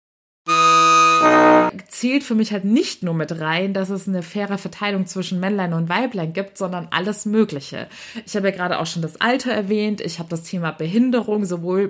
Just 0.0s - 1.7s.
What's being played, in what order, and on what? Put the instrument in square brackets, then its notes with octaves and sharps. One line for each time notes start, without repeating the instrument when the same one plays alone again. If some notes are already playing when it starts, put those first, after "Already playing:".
[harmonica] E3 D#6
[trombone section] B1 D#4